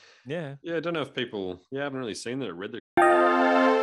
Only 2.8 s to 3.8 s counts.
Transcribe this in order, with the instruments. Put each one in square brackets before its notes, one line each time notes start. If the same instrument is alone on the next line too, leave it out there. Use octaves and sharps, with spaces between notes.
[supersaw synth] C4 A4 C5 [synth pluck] F4 [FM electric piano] D#5 G5 [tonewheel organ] F5 A5